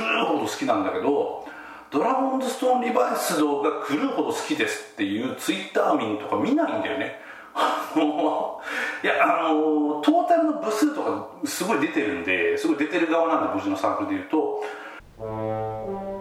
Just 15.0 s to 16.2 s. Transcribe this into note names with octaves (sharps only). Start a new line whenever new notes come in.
A2
G3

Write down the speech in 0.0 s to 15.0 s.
うほど好きなんだけどドラゴンズストーンリバイスドが狂うほど好きですっていうツイッター民とか見ないんだよね。いやあのトータルの部数とかすごい出てるんですごい出てる側なんで僕のサークルでいうと。